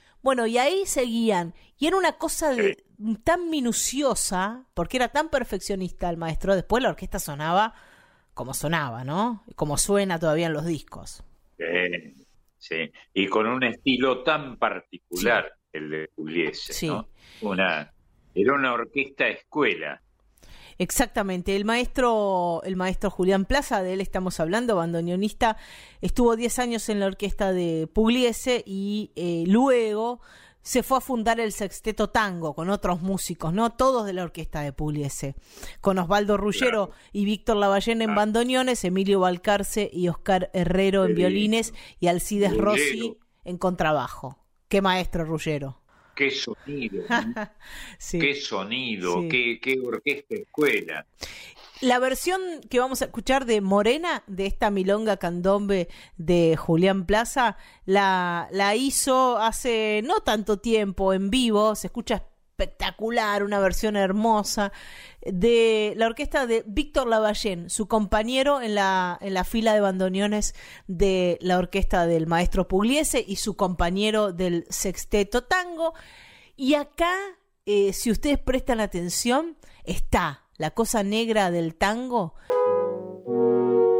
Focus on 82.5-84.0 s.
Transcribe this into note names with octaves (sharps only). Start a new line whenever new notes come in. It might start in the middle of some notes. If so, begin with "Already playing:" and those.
Already playing: G#4 B4
G#2 F#3
B2 G#3 F#4 A#4